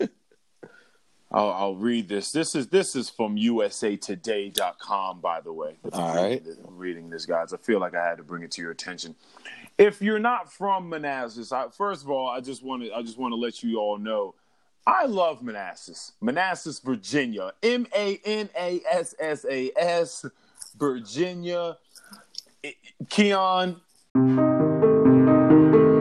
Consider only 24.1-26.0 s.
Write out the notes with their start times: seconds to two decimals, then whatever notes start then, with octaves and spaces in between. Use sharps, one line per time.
24.15 C3
24.37 D#4
24.60 D#3
24.82 A3
25.05 C3
25.27 D#4
25.50 D#3
25.73 A3